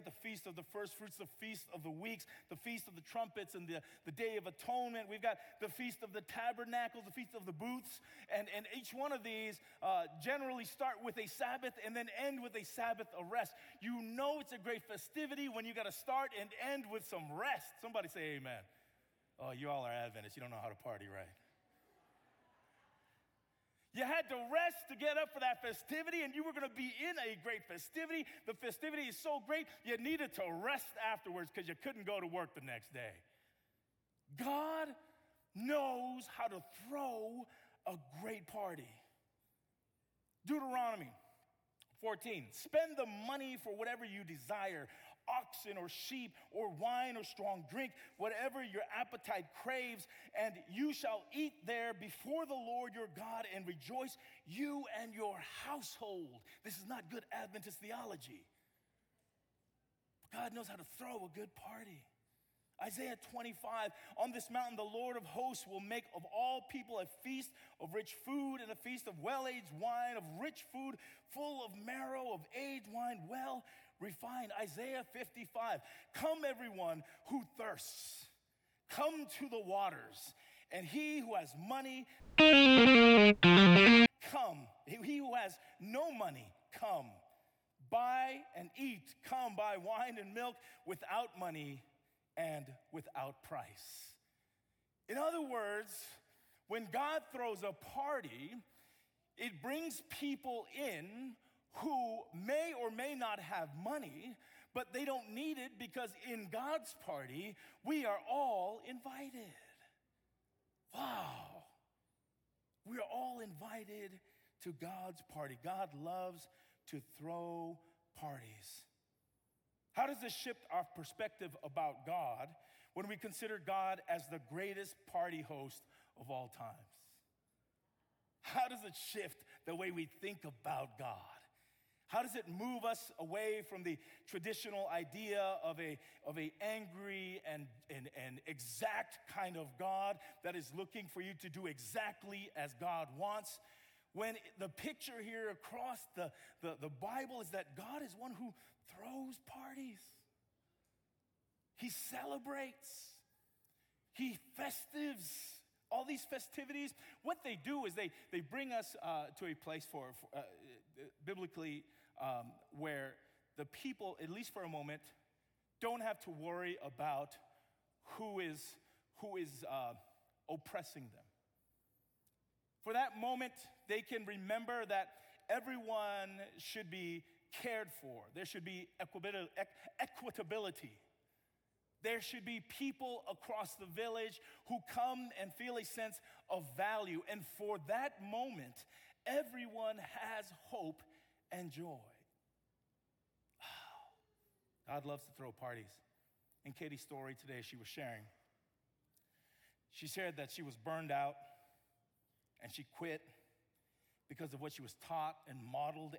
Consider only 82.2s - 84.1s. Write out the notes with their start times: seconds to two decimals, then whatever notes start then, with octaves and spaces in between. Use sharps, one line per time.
82.40 D#4
82.53 C#4
82.66 C4
82.78 A#3
82.86 C4
82.94 A#3
83.17 G#3
83.44 F3
83.57 G3
83.66 F3
83.76 G3
83.86 A#3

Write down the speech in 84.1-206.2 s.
come. He who has no money, come. Buy and eat, come buy wine and milk without money and without price. In other words, when God throws a party, it brings people in who may or may not have money, but they don't need it because in God's party, we are all invited. Wow. We are all invited to God's party. God loves to throw parties. How does this shift our perspective about God when we consider God as the greatest party host of all times? How does it shift the way we think about God? How does it move us away from the traditional idea of a, of a angry and, and, and exact kind of God that is looking for you to do exactly as God wants? When the picture here across the, the, the Bible is that God is one who throws parties. He celebrates. He festives all these festivities. What they do is they, they bring us uh, to a place for, uh, biblically um, where the people, at least for a moment, don't have to worry about who is, who is uh, oppressing them. For that moment, they can remember that everyone should be cared for. There should be equitability. There should be people across the village who come and feel a sense of value. And for that moment, everyone has hope and joy. God loves to throw parties. In Katie's story today, she was sharing. She shared that she was burned out and she quit because of what she was taught and modeled,